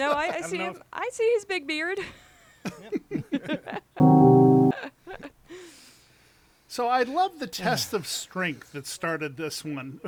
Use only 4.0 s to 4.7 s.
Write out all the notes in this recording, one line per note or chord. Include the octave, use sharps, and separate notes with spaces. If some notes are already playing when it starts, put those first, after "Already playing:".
Already playing: C3 D#3 F#3 C4 F#4
C3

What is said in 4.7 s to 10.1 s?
So I love the test of strength that started this one.